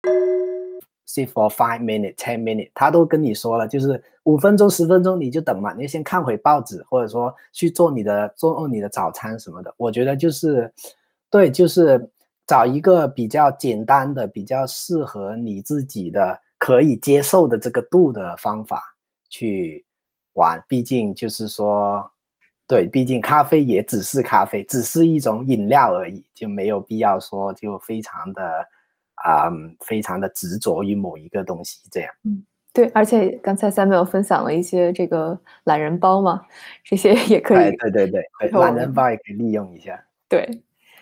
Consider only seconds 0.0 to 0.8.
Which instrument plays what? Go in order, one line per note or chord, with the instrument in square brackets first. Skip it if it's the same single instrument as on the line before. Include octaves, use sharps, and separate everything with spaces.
[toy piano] F#4 D#5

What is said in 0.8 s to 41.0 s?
sit for five minute ten minute，他都跟你说了，就是五分钟、十分钟你就等嘛，你先看会报纸，或者说去做你的做你的早餐什么的。我觉得就是，对，就是找一个比较简单的、比较适合你自己的、可以接受的这个度的方法去玩。毕竟就是说，对，毕竟咖啡也只是咖啡，只是一种饮料而已，就没有必要说就非常的。啊，非常的执着于某一个东西，这样。嗯，对，而且刚才 Samuel 分享了一些这个懒人包嘛，这些也可以。对对对，懒人包也可以利用一下。对，